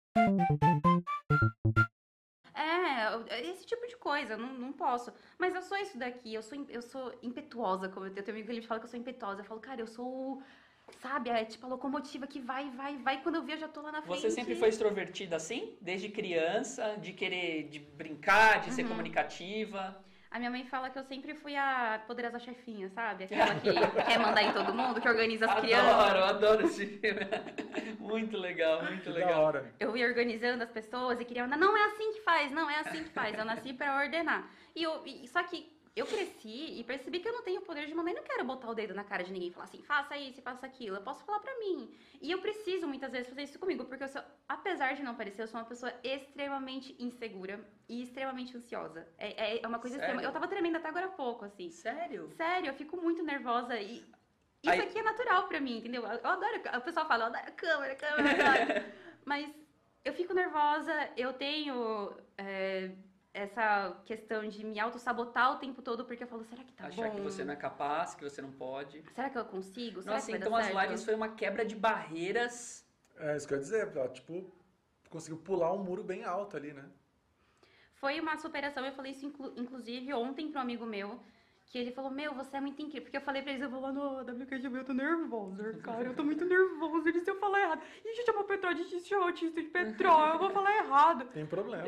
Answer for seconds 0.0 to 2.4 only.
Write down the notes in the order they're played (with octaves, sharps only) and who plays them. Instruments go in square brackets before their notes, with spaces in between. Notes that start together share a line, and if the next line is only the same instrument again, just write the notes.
[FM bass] A3 [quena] F5
[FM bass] G3
[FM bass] F3 [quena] G5
[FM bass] D3
[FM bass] D3 [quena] A5
[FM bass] F3
D3
[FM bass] F3 [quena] C6
[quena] D6
[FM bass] D3 [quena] F6
[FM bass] A2
A2
[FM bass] A2 [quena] F6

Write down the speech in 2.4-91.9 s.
É, esse tipo de coisa, eu não, não posso. Mas eu sou isso daqui, eu sou, eu sou impetuosa, como eu tenho um amigo que ele fala que eu sou impetuosa. Eu falo, cara, eu sou, sabe, é tipo a locomotiva que vai, vai, vai. Quando eu vi, eu já tô lá na frente. Você sempre foi extrovertida assim? Desde criança, de querer de brincar, de ser Uhum. comunicativa? A minha mãe fala que eu sempre fui a poderosa chefinha, sabe? Aquela que quer mandar em todo mundo, que organiza as crianças. Adoro, adoro esse filme. muito legal, muito Que da legal. hora. Eu ia organizando as pessoas e queria mandar, não é assim que faz, não é assim que faz. Eu nasci pra ordenar. E eu, e- só que eu cresci e percebi que eu não tenho o poder de mandar e não quero botar o dedo na cara de ninguém e falar assim, faça isso, faça aquilo. Eu posso falar pra mim. E eu preciso muitas vezes fazer isso comigo, porque eu sou, apesar de não parecer, eu sou uma pessoa extremamente insegura e extremamente ansiosa. É, é- é uma coisa Sério? extrema. Eu tava tremendo até agora há pouco, assim. Sério? Sério, eu fico muito nervosa e isso Aí- aqui é natural pra mim, entendeu? Eu adoro, o pessoal fala, eu adoro a câmera, a câmera, eu adoro. Mas eu fico nervosa, eu tenho é, essa questão de me auto-sabotar o tempo todo, porque eu falo, será que tá Achar bom? que você não é capaz, que você não pode. Será que eu consigo? Será Nossa, então as certo? lives foi uma quebra de barreiras. É isso que eu ia dizer, ó, tipo, conseguiu pular um muro bem alto ali, né? Foi uma superação, eu falei isso inclu- inclusive ontem para um amigo meu, que ele falou, meu, você é muito incrível. Porque eu falei pra eles, eu vou lá no WQGB, eu tô nervosa, cara, eu tô muito nervosa, e se eu falar errado? E se chama Petró de X, chama autista de Petró, eu vou falar errado. Tem problema.